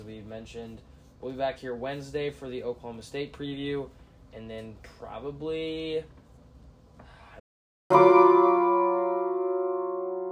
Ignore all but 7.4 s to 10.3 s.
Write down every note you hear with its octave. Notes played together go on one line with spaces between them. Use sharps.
F#3 F4 B5 D6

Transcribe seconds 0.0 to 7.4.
we mentioned, we'll be back here Wednesday for the Oklahoma State preview, and then probably, I